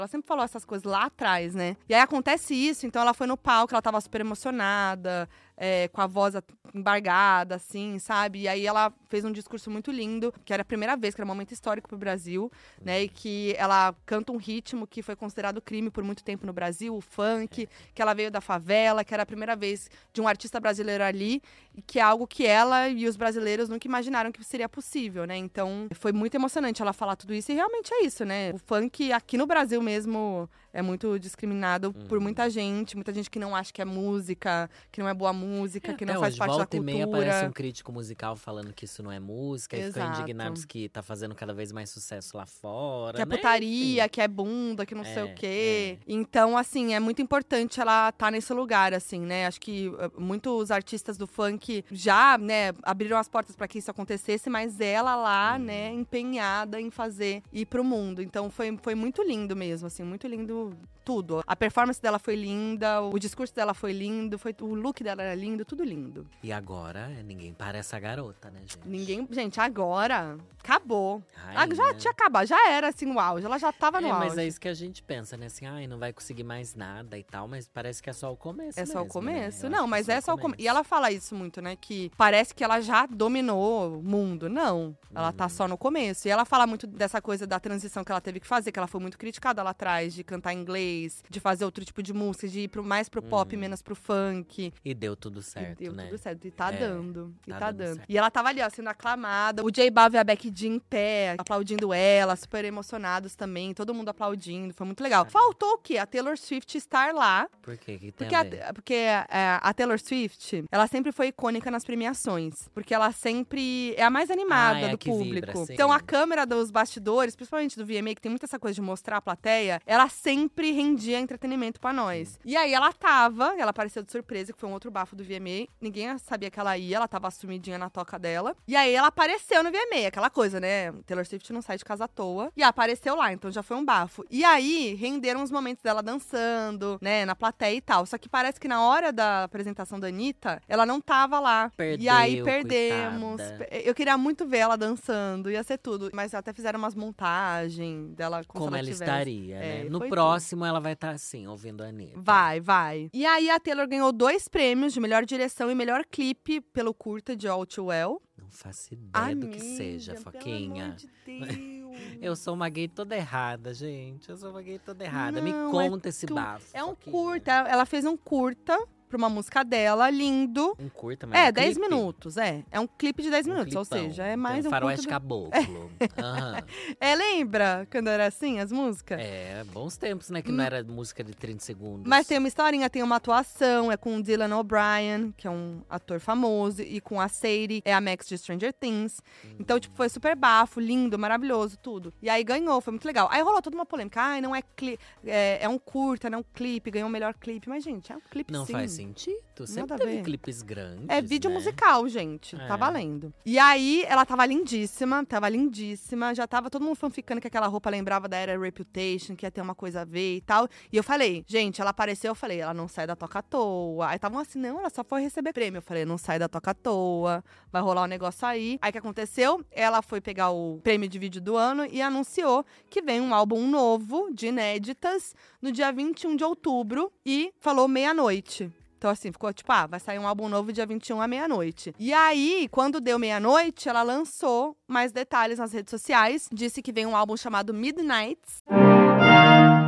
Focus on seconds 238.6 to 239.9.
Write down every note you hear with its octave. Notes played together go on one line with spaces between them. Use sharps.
C3 G3 A#3 D4
D#3 A#3 D#4 F5